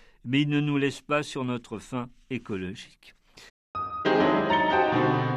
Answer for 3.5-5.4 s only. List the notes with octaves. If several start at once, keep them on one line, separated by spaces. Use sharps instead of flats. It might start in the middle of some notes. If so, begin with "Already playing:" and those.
D#6
D#3 G#3 C4 D#4 G4 G#4
F#3 G#3 D4 E4
D#4 A#5 A6 C#7 G7
D#4 F#4 G4 C5 G5 A5
B2 D3 B3 C4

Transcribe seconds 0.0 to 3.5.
mais il ne nous laisse pas sur notre faim écologique.